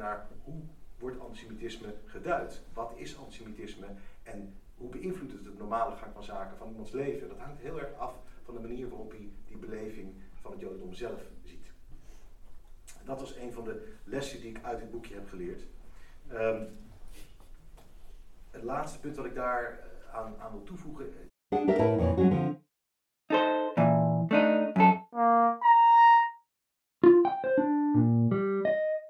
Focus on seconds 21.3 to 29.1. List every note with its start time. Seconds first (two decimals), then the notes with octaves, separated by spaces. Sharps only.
21.52 D4 G#4 F#5
21.68 D4 G4 A#4 E5
21.79 A2 E4 A#4 B4 E5 A5
21.98 F2 A#2 E3 C#5
22.17 F#3 G#3 C#4 F#4
22.31 D3 F3 C4
23.30 D#4 A4 C5
23.77 A#2 E3
24.31 A3 D4 D#4
24.76 F#2 A4
25.15 A#3
25.63 A#5
27.04 F4
27.25 G5
27.44 C5
27.58 D4
27.94 A#2
28.31 G3
28.65 D#5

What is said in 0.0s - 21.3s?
naar hoe wordt antisemitisme geduid. Wat is antisemitisme en hoe beïnvloedt het de normale gang van zaken van iemands leven? Dat hangt heel erg af van de manier waarop hij die beleving van het Jodendom zelf ziet. Dat was een van de lessen die ik uit dit boekje heb geleerd. Um, het laatste punt wat ik daar eh, aan, aan wil toevoegen, eh,